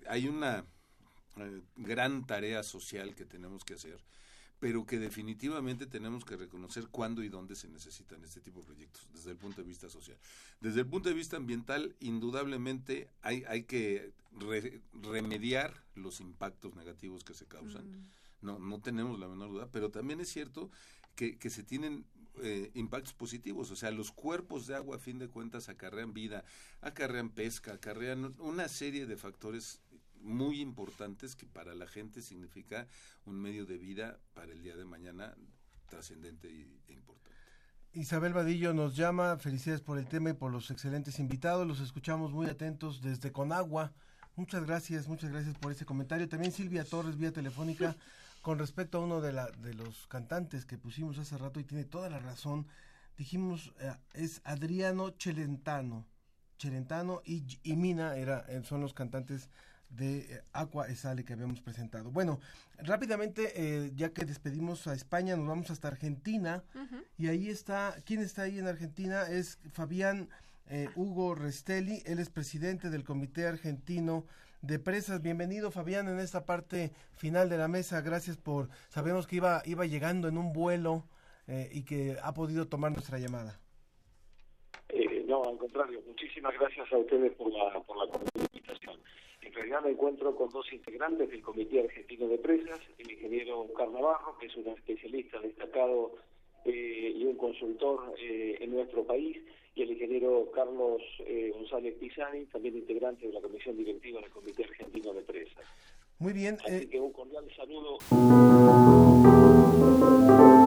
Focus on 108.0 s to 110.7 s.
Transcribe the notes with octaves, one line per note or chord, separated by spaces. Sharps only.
B2
B3
B2
B2
E2
B2
E2 G4
E2
E2
C4
C4
A2
G4
C4 A4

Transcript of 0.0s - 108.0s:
hay una eh, gran tarea social que tenemos que hacer, pero que definitivamente tenemos que reconocer cuándo y dónde se necesitan este tipo de proyectos desde el punto de vista social. Desde el punto de vista ambiental, indudablemente hay, hay que re- remediar los impactos negativos que se causan. No, no tenemos la menor duda, pero también es cierto que, que se tienen eh, impactos positivos, o sea, los cuerpos de agua a fin de cuentas acarrean vida, acarrean pesca, acarrean una serie de factores muy importantes que para la gente significa un medio de vida para el día de mañana trascendente e importante. Isabel Vadillo nos llama, felicidades por el tema y por los excelentes invitados, los escuchamos muy atentos desde Conagua. Muchas gracias, muchas gracias por ese comentario. También Silvia Torres, vía telefónica, con respecto a uno de, la, de los cantantes que pusimos hace rato y tiene toda la razón. Dijimos, eh, es Adriano Celentano. Celentano y, y Mina era, eh, son los cantantes de eh, Aqua Esale que habíamos presentado. Bueno, rápidamente, eh, ya que despedimos a España, nos vamos hasta Argentina. Y ahí está, ¿quién está ahí en Argentina? Es Fabián eh, Hugo Restelli, él es presidente del Comité Argentino de Presas. Bienvenido Fabián en esta parte final de la mesa. Gracias por, sabemos que iba, iba llegando en un vuelo eh, y que ha podido tomar nuestra llamada. Eh, no, al contrario, muchísimas gracias a ustedes por la, por la invitación. En realidad me encuentro con dos integrantes del Comité Argentino de Presas, el ingeniero Oscar Navarro, que es un especialista destacado eh, y un consultor eh, en nuestro país, y el ingeniero Carlos eh, González Pisani, también integrante de la Comisión Directiva del Comité Argentino de Presas. Muy bien. Así eh, que un cordial saludo,